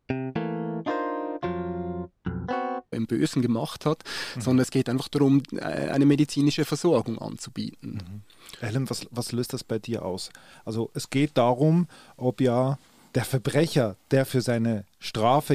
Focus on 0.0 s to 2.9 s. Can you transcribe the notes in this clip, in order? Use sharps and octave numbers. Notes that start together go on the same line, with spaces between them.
C3
E3 A3 A#3
D4 D#4 F4 A4 A#4 C5
F2 F3 F#3 F4
B1 F2
B3 C4 F#4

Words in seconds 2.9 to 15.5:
im Bösen gemacht hat, sondern es geht einfach darum, äh, eine medizinische Versorgung anzubieten. Ellen, was, was löst das bei dir aus? Also es geht darum, ob ja der Verbrecher, der für seine Strafe